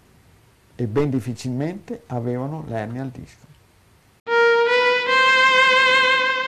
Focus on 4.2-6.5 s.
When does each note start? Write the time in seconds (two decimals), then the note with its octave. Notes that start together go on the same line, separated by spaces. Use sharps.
4.29 A#4
4.69 B4
5.09 C5